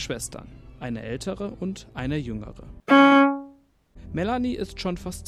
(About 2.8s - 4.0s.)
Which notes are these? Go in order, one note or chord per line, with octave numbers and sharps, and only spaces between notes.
C#4